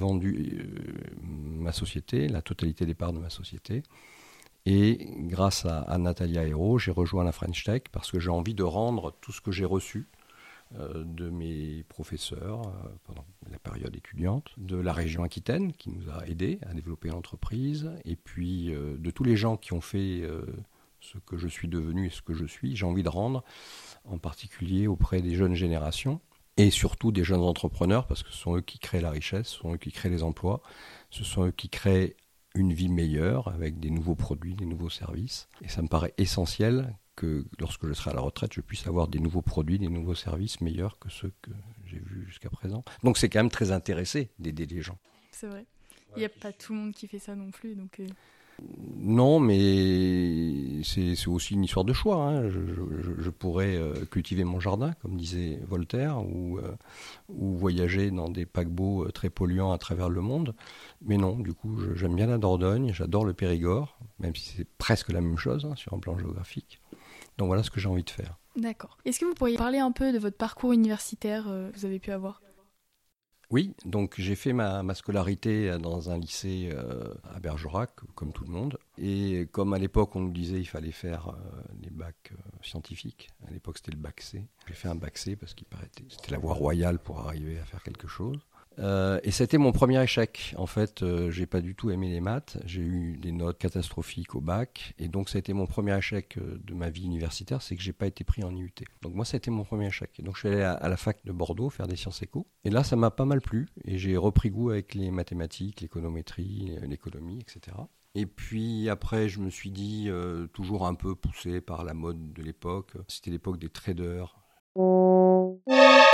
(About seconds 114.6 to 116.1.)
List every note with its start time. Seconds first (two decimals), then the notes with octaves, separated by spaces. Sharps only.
114.78 F#3
115.68 C4 C#5 D#5 A5